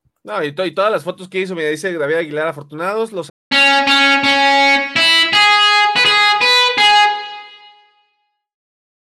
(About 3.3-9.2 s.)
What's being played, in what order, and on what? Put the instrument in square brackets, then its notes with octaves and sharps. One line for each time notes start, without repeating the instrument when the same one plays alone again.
[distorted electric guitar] C#4
C#4
C#4
E4
G#4
B4
G#4
B4
G#4